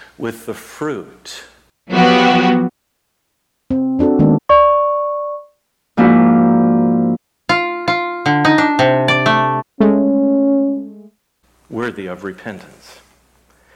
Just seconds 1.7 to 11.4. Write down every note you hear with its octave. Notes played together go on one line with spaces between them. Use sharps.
F3 F#3 B3 F#4 G4
C4
C4 D4 F#4 A4
D#3 G#3 A#3 B3 D4
D5 C#6
G#2 F3 A#3 D4 E4 F#4
F4
F4
D3
D#4
D4
C3
D5
A3
G#3 A3 C#4